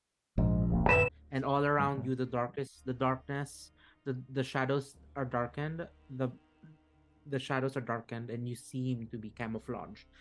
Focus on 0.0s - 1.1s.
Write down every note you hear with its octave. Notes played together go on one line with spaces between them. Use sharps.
A#1 G#2
D1 C2 A#3
F2 A2 D3 B4 E5 E7